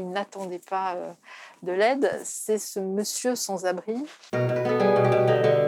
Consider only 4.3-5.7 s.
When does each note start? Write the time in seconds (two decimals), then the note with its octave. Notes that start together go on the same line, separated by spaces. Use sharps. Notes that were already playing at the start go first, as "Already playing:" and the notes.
4.33 B2 A#4
4.49 B2
4.56 B4
4.65 B3 A4
4.80 G3 G#4
4.96 B2
5.04 G4
5.12 B2
5.27 D3 D#4
5.44 D3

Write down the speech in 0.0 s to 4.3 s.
il n'attendait pas euh, de l'aide, c'est ce monsieur sans abri